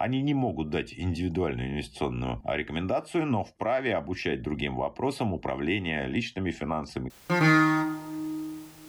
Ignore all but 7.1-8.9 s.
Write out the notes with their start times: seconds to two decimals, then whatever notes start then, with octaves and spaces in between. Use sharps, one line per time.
7.30 F3
7.41 D#3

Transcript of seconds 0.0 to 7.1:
Они не могут дать индивидуальную инвестиционную рекомендацию, но вправе обучать другим вопросам управления личными финансами,